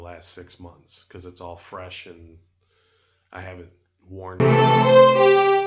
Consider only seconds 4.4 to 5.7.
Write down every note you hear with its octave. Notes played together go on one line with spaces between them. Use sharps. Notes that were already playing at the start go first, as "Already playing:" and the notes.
Already playing: C3 E3 A3
A4
C5
G4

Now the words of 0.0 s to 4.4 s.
last six months because it's all fresh and I haven't worn